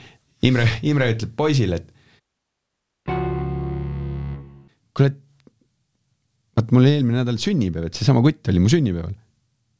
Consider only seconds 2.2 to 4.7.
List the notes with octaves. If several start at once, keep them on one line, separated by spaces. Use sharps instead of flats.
C#2 F3 F#4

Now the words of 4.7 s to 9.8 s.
kuule, et vaat mul eelmine nädal sünnipäev, et seesama kutt oli mu sünnipäeval.